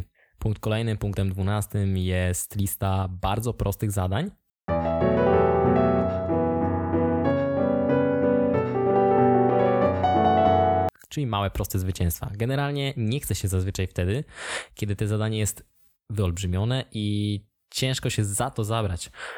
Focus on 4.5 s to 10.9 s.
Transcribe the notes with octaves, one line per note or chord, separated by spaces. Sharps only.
E2 D5
E5
B2 F#3 A3 C#5
B4
G4
E2 A4
G4
B2 F#3 A3
E5
F#2
E3 B3
F#2
E3 B3
C#3 C#5
G3 B3
C#3 B4
G3 B3
B2 A4
G4
G3 B3
G4
A4
B2 G4
F#4
G3 B3 G4
C#5
D5
F#2 D5
F#5
E3 A3
F#5
E5
F#2 F#5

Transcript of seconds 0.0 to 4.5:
Okay. Punkt kolejny, punktem dwunastym jest lista bardzo prostych zadań,